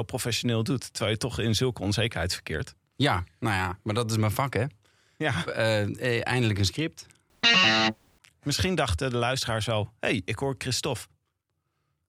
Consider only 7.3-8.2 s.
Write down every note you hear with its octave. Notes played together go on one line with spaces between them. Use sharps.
A#3
F#3
A2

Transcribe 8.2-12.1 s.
misschien dachten de luisteraars zo... hé, hey, ik hoor Christophe.